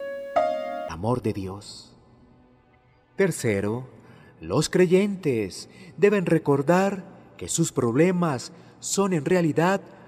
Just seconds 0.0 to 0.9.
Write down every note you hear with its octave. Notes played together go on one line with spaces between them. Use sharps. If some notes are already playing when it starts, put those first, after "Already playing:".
Already playing: C#5
D#5 F5